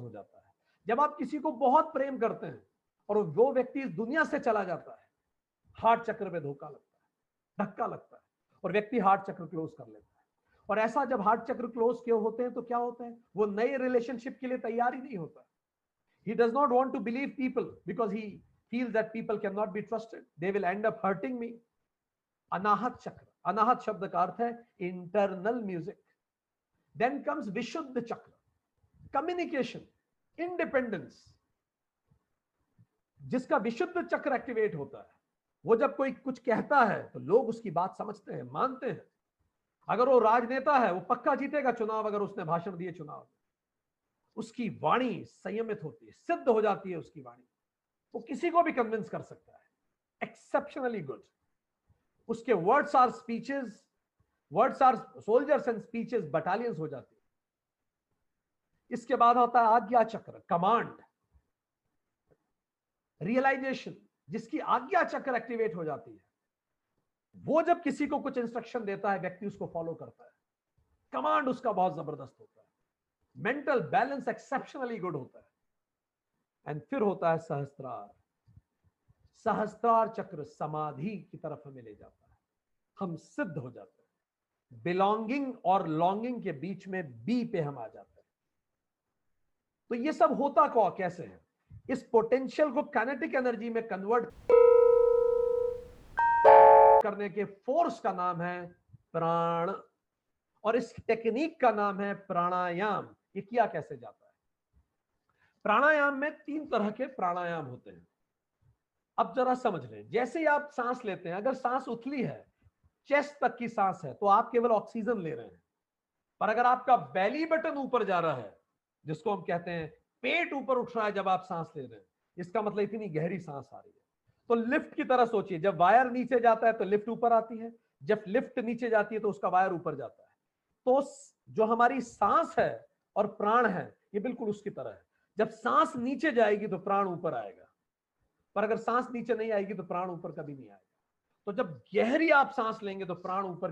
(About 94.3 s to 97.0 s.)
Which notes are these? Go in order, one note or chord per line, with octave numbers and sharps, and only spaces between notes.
A#4 B4
A#5 G6
A4 C#5 D#5 F5 G#5 A5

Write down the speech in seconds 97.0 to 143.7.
करने के फोर्स का नाम है प्राण, और इस टेक्निक का नाम है प्राणायाम। ये किया कैसे जाता है? प्राणायाम में तीन तरह के प्राणायाम होते हैं। अब जरा समझ लें, जैसे ही आप सांस लेते हैं, अगर सांस उथली है चेस्ट तक की सांस है तो आप केवल ऑक्सीजन ले रहे हैं। पर अगर आपका बैली बटन ऊपर जा रहा है, जिसको हम कहते हैं, पेट ऊपर उठ रहा है जब आप सांस ले रहे हैं इसका मतलब इतनी गहरी सांस आ रही है। तो लिफ्ट की तरह सोचिए, जब वायर नीचे जाता है तो लिफ्ट ऊपर आती है, जब लिफ्ट नीचे जाती है तो उसका वायर ऊपर जाता है। तो जो हमारी सांस है और प्राण है, ये बिल्कुल उसकी तरह है। जब सांस नीचे जाएगी तो प्राण ऊपर आएगा, पर अगर सांस नीचे नहीं आएगी तो प्राण ऊपर कभी नहीं आएगा। तो जब गहरी आप सांस लेंगे तो प्राण ऊपर